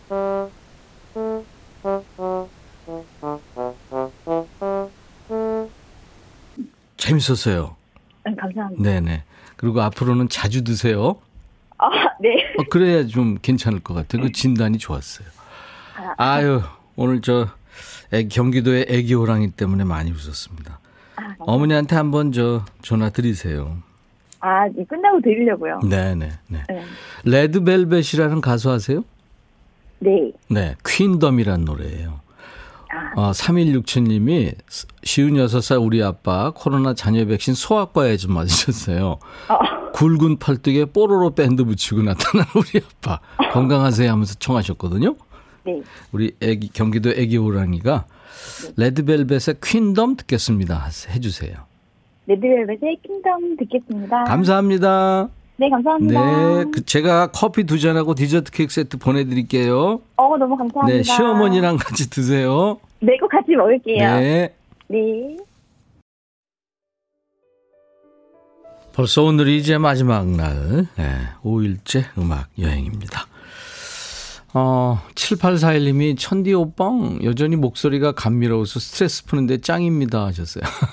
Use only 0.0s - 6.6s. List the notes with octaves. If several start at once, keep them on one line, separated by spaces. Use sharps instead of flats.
G3
A3
G3
F#3
E3
D3
B2
C3
E3
G3
A3